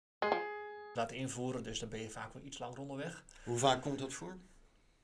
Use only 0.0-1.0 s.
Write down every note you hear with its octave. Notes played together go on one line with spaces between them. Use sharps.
G#3 G#4
F3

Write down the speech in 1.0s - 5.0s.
laten invoeren. Dus dan ben je vaak wel iets langer onderweg. Hoe vaak komt dat voor?